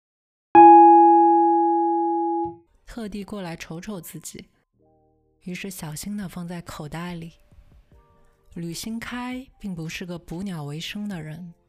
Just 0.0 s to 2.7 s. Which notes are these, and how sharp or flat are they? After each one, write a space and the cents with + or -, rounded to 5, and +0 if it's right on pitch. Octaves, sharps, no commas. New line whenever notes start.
E4 +40 G#5 +0